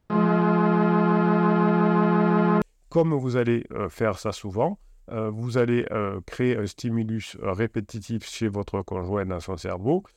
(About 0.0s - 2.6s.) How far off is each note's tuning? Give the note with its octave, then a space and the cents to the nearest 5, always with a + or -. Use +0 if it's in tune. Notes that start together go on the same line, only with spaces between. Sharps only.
F3 -5 G#3 +35